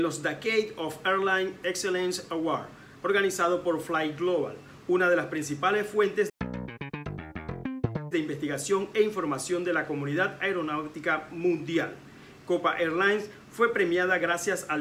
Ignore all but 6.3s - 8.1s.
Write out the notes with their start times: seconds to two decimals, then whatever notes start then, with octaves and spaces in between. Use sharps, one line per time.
6.41 B1
6.54 B1
6.68 A#2
6.81 C#3
6.93 D3
7.06 G1
7.18 D#2
7.35 D#2
7.48 F1
7.65 C4
7.83 A2
7.95 D3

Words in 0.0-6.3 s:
los Decade of Airline Excellence Award, organizado por Fly Global, una de las principales fuentes